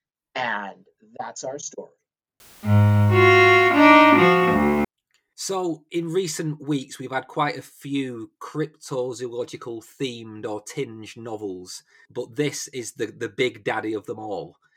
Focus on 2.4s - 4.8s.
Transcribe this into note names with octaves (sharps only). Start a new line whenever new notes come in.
G#2
F4 F#4
D4 D#4
F3 F#4
D2